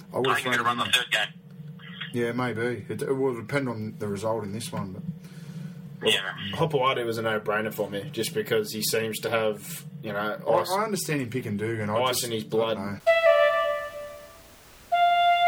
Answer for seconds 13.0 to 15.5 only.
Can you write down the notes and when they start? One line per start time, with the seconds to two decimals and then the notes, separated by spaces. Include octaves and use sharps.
13.06 E5
13.26 D5
14.92 F5